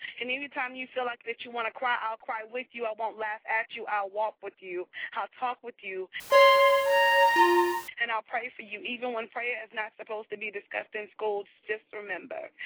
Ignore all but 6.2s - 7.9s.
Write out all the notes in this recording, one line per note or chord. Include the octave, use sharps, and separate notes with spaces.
C#5 C6
A#5
F4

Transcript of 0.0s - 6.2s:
And anytime you feel like that you want to cry, I'll cry with you. I won't laugh at you. I'll walk with you. I'll talk with you.